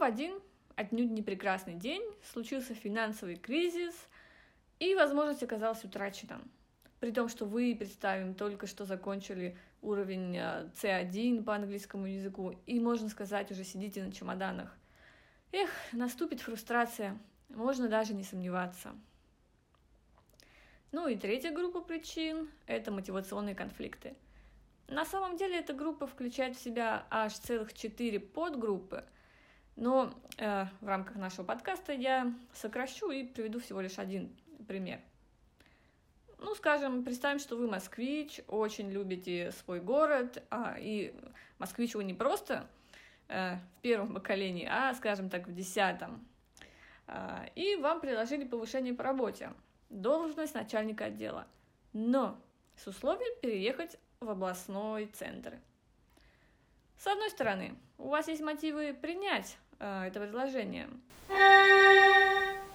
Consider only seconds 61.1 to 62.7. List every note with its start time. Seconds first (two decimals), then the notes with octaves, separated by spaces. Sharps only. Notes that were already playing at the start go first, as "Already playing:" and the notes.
61.34 G4 A#6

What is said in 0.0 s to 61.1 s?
один отнюдь не прекрасный день случился финансовый кризис, и возможность оказалась утрачена. При том, что вы, представим, только что закончили уровень C1 э, по английскому языку, и, можно сказать, уже сидите на чемоданах. Эх, наступит фрустрация, можно даже не сомневаться. Ну и третья группа причин– это мотивационные конфликты. На самом деле эта группа включает в себя аж целых четыре подгруппы, но э, в рамках нашего подкаста я сокращу и приведу всего лишь один пример. Ну, скажем, представим, что вы москвич, очень любите свой город, а, и москвич вы не просто э, в первом поколении, а, скажем так, в десятом. А, и вам предложили повышение по работе, должность начальника отдела, но с условием переехать в областной центр. С одной стороны, у вас есть мотивы принять э, это предложение,